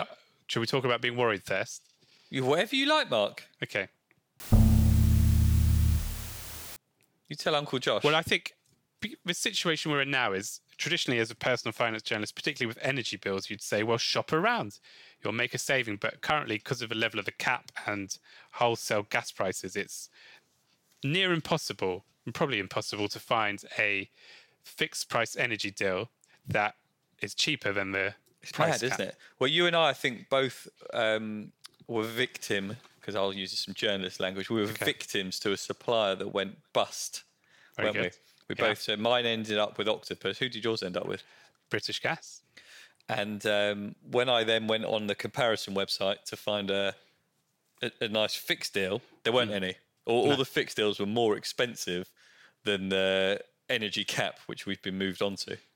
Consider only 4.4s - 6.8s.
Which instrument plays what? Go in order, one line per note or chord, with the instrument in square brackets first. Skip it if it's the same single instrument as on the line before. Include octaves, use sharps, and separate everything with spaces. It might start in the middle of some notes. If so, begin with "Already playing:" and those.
[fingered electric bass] D#1 A2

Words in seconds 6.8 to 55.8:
You tell Uncle Josh. Well, I think the situation we're in now is traditionally, as a personal finance journalist, particularly with energy bills, you'd say, well, shop around. You'll make a saving. But currently, because of the level of the cap and wholesale gas prices, it's near impossible, and probably impossible, to find a fixed price energy deal that is cheaper than the It's price mad, cap. isn't it? Well, you and I, I think, both um, were victim because I'll use some journalist language. We were victims to a supplier that went bust, Very weren't good. we? We Yeah. both. So mine ended up with Octopus. Who did yours end up with? British Gas. And um, when I then went on the comparison website to find a a, a nice fixed deal, there weren't Mm. any. All, all the fixed deals were more expensive than the energy cap, which we've been moved on to.